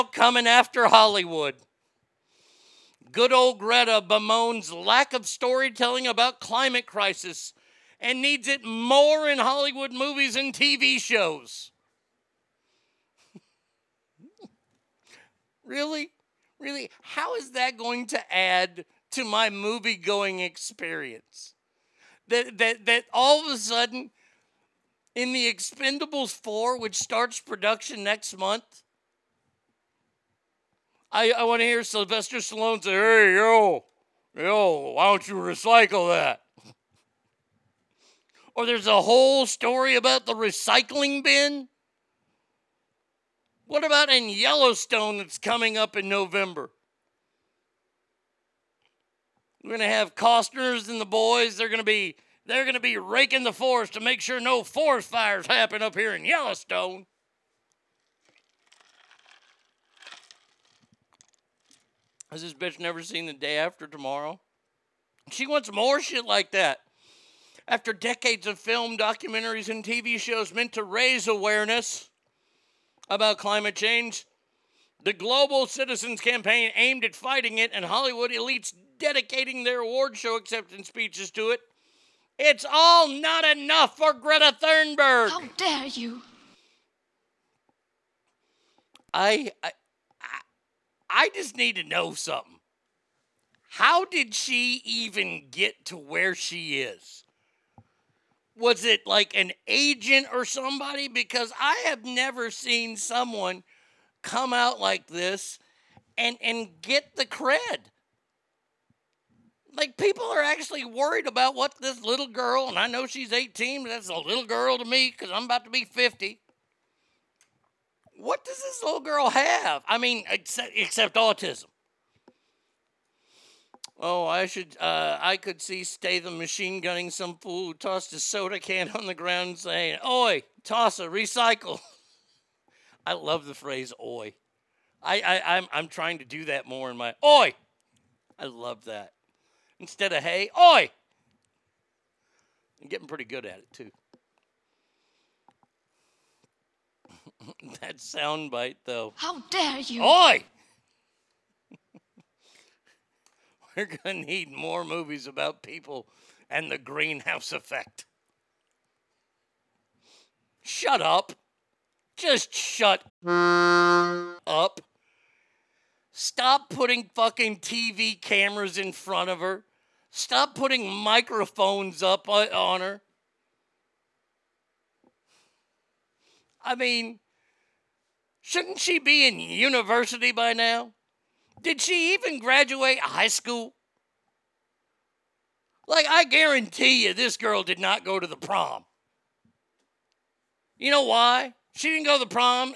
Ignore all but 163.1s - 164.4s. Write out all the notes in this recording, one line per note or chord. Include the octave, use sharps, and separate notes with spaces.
F3